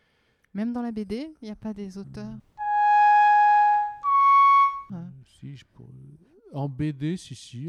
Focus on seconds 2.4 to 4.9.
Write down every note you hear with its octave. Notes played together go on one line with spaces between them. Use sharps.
G#5
C#6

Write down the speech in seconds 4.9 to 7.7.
euh, Euh, Si, je pourrais- En BD, si, si.